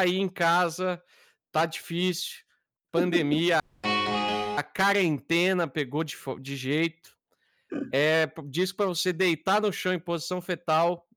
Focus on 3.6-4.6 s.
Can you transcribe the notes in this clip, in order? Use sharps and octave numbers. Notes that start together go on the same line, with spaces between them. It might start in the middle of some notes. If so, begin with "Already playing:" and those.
G#2 F#4
G#2
G#4
G#3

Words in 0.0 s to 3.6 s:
aí em casa, tá difícil, pandemia,